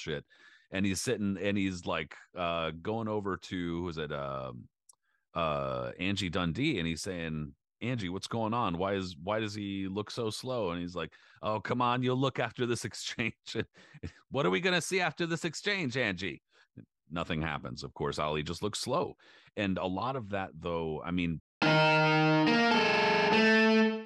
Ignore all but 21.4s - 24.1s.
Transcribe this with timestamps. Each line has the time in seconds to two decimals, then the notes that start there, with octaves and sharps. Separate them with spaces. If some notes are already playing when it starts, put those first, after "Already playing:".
21.63 D#3 D#4
22.48 A#3
22.71 G#3 A4
23.33 A3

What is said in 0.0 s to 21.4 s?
shit and he's sitting and he's like uh going over to who's it um uh angie dundee and he's saying angie what's going on? Why is why does he look so slow? And he's like oh come on you'll look after this exchange. What are we going to see after this exchange angie? Nothing happens of course. Ali just looks slow. And a lot of that though i mean